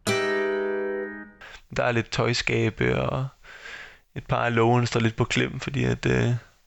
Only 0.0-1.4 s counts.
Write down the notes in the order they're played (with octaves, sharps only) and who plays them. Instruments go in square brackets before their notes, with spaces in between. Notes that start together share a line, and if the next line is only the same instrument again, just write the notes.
[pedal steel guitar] G#3 D#4 [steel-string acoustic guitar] G4 B4 E5